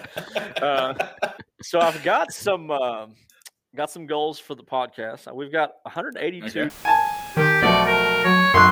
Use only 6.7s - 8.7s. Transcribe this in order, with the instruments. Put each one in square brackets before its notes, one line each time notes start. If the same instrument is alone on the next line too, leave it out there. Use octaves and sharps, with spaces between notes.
[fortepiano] G#5 A5
[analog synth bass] D#3 [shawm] G4
[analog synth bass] B1 [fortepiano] B2 F3 A3 [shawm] D5
[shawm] A#4
[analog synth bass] F#2 [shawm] C#5
[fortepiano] B1 C#6 F#6 [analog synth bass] F#2 [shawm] C6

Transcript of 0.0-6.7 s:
uh, so I've got some. Um, got some goals for the podcast. Uh, we've got 182 okay.